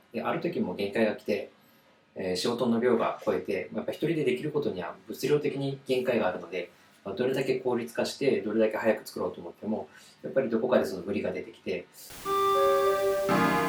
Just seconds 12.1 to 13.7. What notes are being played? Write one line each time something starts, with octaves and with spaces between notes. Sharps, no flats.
G4 D6
C#5
D5
F#2 D#3 F3 F5